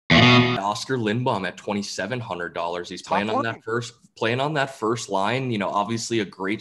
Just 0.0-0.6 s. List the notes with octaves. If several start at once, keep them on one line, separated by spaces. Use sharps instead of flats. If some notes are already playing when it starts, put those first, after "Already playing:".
E2
A#2
B2